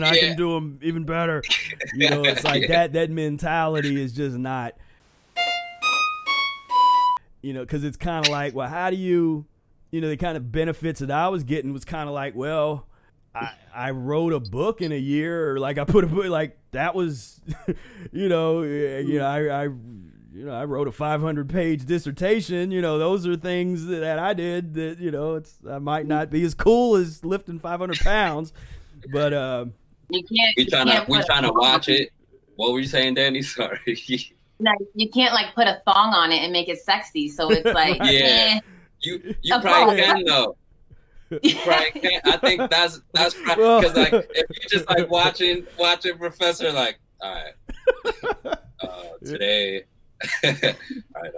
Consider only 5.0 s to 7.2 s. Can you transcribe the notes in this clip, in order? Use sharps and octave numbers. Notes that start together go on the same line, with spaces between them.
F5
D#6
C#6
B5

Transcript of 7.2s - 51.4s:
you know, because it's kind of like, well, how do you, you know, the kind of benefits that I was getting was kind of like, well, I I wrote a book in a year, or like I put a book, like that was, you know, you know, I. I you know, I wrote a 500 page dissertation. You know, those are things that, that I did that, you know, it's, I might not be as cool as lifting 500 pounds, but, uh, you can't We you trying to can't we put trying to watch it. What were you saying, Danny? Sorry. No, you can't like put a thong on it and make it sexy. So it's like, Yeah. eh. You you probably course. can though. You probably can. I think that's that's Well- because like if you're just like watching watching Professor like all right uh, today all right